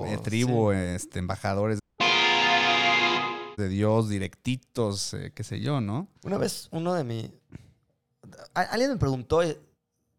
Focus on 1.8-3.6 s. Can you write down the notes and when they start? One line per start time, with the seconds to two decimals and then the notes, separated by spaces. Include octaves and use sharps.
2.01 B2 F4 G#4 A#4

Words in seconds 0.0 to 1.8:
eh, tribu, este, embajadores